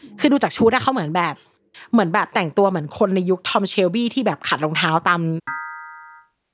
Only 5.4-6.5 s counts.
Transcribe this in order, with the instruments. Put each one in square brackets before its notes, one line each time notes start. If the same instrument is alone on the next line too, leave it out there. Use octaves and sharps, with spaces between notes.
[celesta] A#5 D#6 F6 G6 G#6 B6